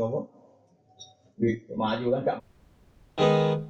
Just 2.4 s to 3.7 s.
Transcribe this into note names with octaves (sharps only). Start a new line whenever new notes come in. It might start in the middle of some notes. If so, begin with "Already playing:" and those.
D#3 G#3 B3 D#4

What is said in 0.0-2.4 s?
ngomong. Maju kan gak